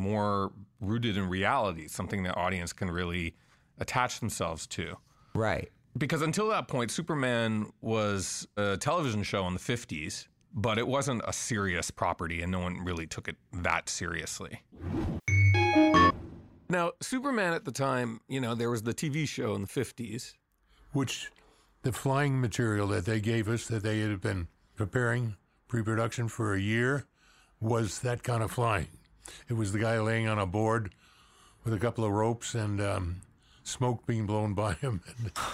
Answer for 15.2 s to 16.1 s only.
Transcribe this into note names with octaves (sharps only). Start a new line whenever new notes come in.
G2 C#7
F4 G#5
D#4 D#5
F2 C#6 A6